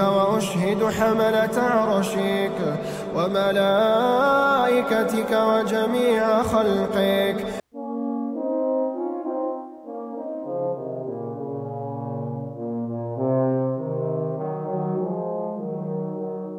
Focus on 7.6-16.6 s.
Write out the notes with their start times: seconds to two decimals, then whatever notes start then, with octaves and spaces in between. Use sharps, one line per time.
7.74 A#3 C#4
8.33 C4 D#4
8.94 C#4 F4
9.24 C4 D#4
9.85 A#3 C#4
10.15 C4 D#4
10.45 C#3 F3
10.75 C3 D#3
11.05 A#2 C#3
11.36 A#2 C#3
12.56 A#2
12.87 A#2
13.17 C3
13.77 C3 D#3
14.37 D#3 F#3
14.67 D#3 F#3
14.97 F3 G#3
15.58 D#3 F#3
16.18 D#3 F#3